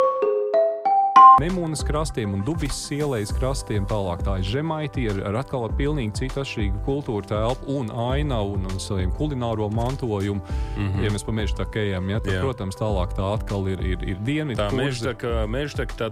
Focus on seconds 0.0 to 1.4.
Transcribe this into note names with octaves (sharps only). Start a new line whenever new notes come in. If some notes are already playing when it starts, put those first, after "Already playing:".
Already playing: C5 C#6
G#4
E5
G5
G5 C6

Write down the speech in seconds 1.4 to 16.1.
nemunas krastiem un dubis ielais krastiem, tālāk tā ir žemaiti ar, ar atkal pilnīgi citu atšķirīga kultūra telpa un ainavu un, un saviem kulināro mantojumu. Mm -hmm. Ja mēs pa mežu tā ejam, ja, tad, Jā. protams, tālāk tā atkal ir, ir, ir dienvidu. Tā meža tā, meža tā, tā